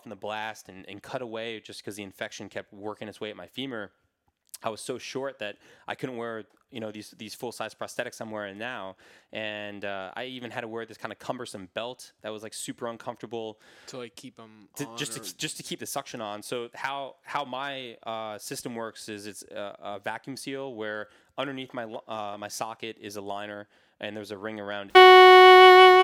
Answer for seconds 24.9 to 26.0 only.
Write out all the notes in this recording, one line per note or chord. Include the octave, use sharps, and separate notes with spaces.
F#4